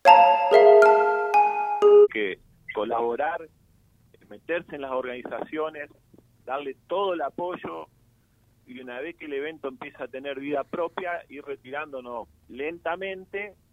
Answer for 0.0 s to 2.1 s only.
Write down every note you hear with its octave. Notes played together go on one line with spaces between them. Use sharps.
C#5 F5 A5 A#5
G#4 A#4 E5 F5
A5 F6
G#5
G#4